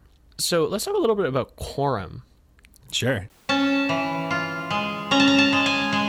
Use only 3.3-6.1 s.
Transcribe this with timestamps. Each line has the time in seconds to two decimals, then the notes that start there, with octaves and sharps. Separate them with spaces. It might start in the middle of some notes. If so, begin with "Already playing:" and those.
3.49 C#4 A5
3.89 E3
4.31 F4
4.71 G#3
5.11 C#4 A#5
5.20 A5
5.28 A#5
5.38 A5
5.53 G#3
5.66 G#5
5.93 G#3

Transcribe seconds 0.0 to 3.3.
so let's talk a little bit about quorum. Sure.